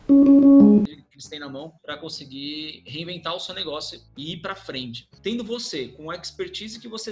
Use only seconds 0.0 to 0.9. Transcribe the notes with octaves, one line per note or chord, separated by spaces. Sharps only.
C#4
C#4
C#4
G#3